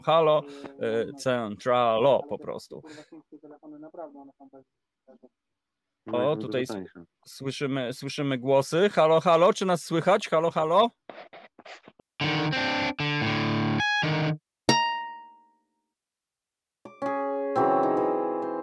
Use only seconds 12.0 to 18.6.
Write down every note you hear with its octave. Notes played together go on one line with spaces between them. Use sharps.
D3 D#3
C4 D4
D3
A2 D3
G#5
D3 D#3
A#5
D6
C#4 G#4
C#3 E3 F#3 C4
D#4
E3
C5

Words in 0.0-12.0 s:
halo, e, centralo po prostu. O, tutaj słyszymy, słyszymy głosy. Halo, halo, czy nas słychać? Halo, halo?